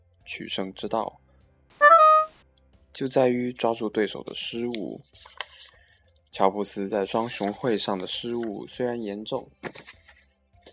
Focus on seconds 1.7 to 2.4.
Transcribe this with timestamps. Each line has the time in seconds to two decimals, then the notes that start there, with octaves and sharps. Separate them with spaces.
1.82 D5
1.90 E5
1.98 D#5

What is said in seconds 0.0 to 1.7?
取胜之道，